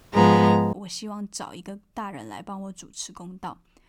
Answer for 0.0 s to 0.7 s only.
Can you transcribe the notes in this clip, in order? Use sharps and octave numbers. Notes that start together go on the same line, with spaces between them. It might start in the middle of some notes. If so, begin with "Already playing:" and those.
G#2 F3 G#3 B3 A#5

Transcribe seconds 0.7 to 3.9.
我希望找一个大人来帮我主持公道。